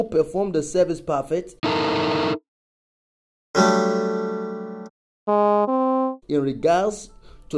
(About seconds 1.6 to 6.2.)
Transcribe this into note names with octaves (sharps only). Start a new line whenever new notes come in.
D#4 E4 A4 A#4
D3 F#3 G3 A3
G#3
C4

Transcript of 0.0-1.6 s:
performed the service perfect